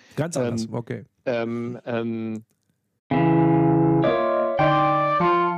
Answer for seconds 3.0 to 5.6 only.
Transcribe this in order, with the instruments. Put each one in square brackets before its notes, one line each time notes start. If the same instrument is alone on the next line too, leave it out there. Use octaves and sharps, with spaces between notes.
[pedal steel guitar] C#3 E3
[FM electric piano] A#3 D#5 [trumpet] F4 [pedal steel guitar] C#5 E5 D6
[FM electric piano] D3 D#4 [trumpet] D5 [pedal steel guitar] G5 C6
[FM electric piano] F3 A5 C#7 [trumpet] F4